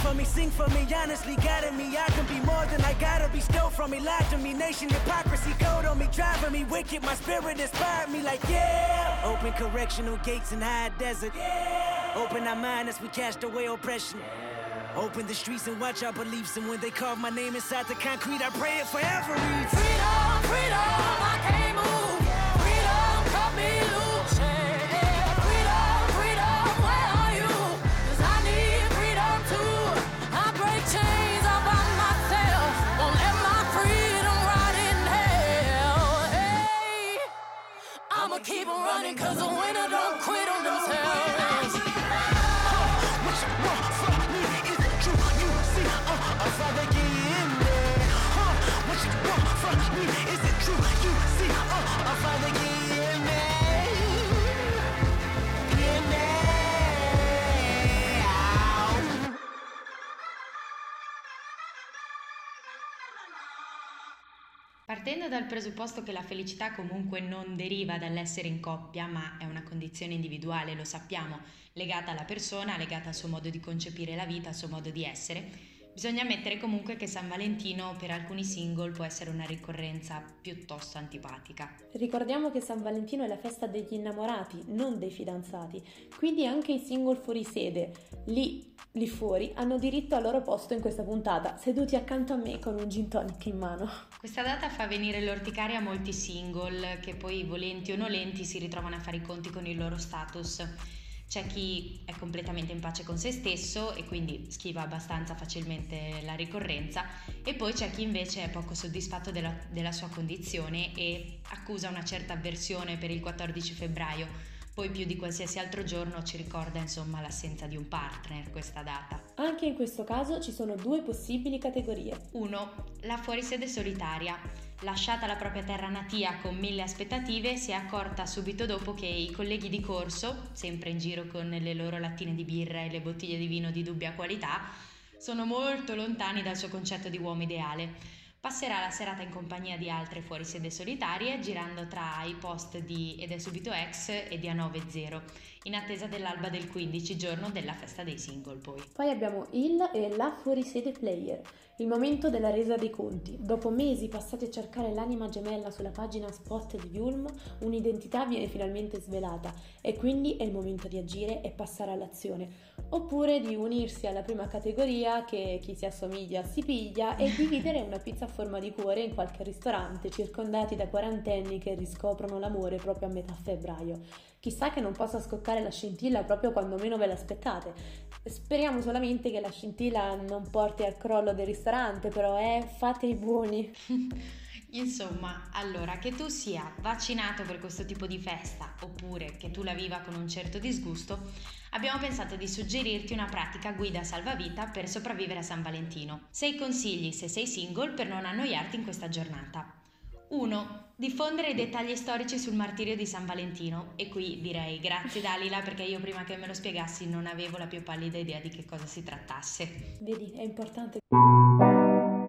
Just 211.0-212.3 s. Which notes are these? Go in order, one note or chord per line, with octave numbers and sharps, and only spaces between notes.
B2
G3 B3 D#4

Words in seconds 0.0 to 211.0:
for me, sing for me. Honestly, guiding me, I can be more than I gotta be. Stole from me, lied to me, nation hypocrisy, code on me, driving me wicked. My spirit inspired me, like yeah. Open correctional gates in high desert. Yeah. Open our mind as we cast away oppression. Open the streets and watch our beliefs. And when they carve my name inside the concrete, I pray it forever. Freedom, freedom, I can't move. Partendo dal presupposto che la felicità comunque non deriva dall'essere in coppia, ma è una condizione individuale, lo sappiamo, legata alla persona, legata al suo modo di concepire la vita, al suo modo di essere, bisogna ammettere comunque che San Valentino per alcuni single può essere una ricorrenza piuttosto antipatica. Ricordiamo che San Valentino è la festa degli innamorati, non dei fidanzati, quindi anche i single fuori sede, lì, lì fuori, hanno diritto al loro posto in questa puntata, seduti accanto a me con un gin tonic in mano. Questa data fa venire l'orticaria a molti single che poi volenti o nolenti si ritrovano a fare i conti con il loro status. C'è chi è completamente in pace con se stesso e quindi schiva abbastanza facilmente la ricorrenza e poi c'è chi invece è poco soddisfatto della, della sua condizione e accusa una certa avversione per il 14 febbraio. Poi più di qualsiasi altro giorno ci ricorda insomma l'assenza di un partner questa data. Anche in questo caso ci sono due possibili categorie. 1. La fuorisede solitaria. Lasciata la propria terra natia con mille aspettative, si è accorta subito dopo che i colleghi di corso, sempre in giro con le loro lattine di birra e le bottiglie di vino di dubbia qualità, sono molto lontani dal suo concetto di uomo ideale. Passerà la serata in compagnia di altre fuorisede solitarie, girando tra i post di Ed è subito ex e di A90, in attesa dell'alba del 15 giorno della festa dei single poi. Poi abbiamo il e la fuorisede player, il momento della resa dei conti. Dopo mesi passati a cercare l'anima gemella sulla pagina spot di Yulm, un'identità viene finalmente svelata e quindi è il momento di agire e passare all'azione. Oppure di unirsi alla prima categoria che chi si assomiglia si piglia e dividere una pizza a forma di cuore in qualche ristorante circondati da quarantenni che riscoprono l'amore proprio a metà febbraio. Chissà che non possa scoccare la scintilla proprio quando meno ve l'aspettate. Speriamo solamente che la scintilla non porti al crollo del ristorante, però eh, fate i buoni. Insomma, allora, che tu sia vaccinato per questo tipo di festa oppure che tu la viva con un certo disgusto, abbiamo pensato di suggerirti una pratica guida salvavita per sopravvivere a San Valentino. Sei consigli se sei single per non annoiarti in questa giornata. 1. Diffondere i dettagli storici sul martirio di San Valentino. E qui direi grazie Dalila perché io prima che me lo spiegassi non avevo la più pallida idea di che cosa si trattasse. Vedi, è importante